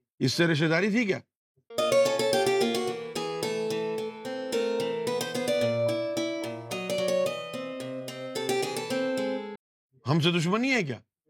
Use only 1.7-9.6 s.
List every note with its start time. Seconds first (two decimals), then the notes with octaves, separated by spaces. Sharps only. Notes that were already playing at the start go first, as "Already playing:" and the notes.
Already playing: A#3
1.78 F4 D#5
1.92 C#5
2.05 C#4 A4
2.19 A4
2.33 F4 G4
2.46 G4
2.61 A#3 F4
2.75 F#4
2.87 E3
3.15 E3 G#4
3.43 A3 A4
3.70 E3
3.98 E3
4.25 C4
4.52 A3 A#4
4.80 E3
5.07 B3 B4
5.21 C5
5.34 B3 C5
5.48 D5
5.61 A#2
5.89 E4
6.17 E4
6.44 A#2
6.71 F#3 D#5
6.90 D5
6.98 F#3
7.08 C#5
7.26 E3 D#5
7.54 C4
7.80 C3
8.08 C4
8.35 C3 A4
8.49 G4
8.62 E3 G#4
8.76 A4
8.90 C4
9.17 G#3